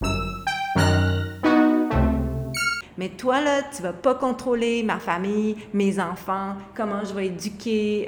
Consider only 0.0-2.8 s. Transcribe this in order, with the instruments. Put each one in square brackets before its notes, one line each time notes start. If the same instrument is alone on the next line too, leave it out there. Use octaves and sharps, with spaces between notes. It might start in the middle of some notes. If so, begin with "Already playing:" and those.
[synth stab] G1 F#2 E6
G5
F#2 D#3 F6 F#6 A#6
B3 D#4 F#4
C#2 C3 A3
F6 C#7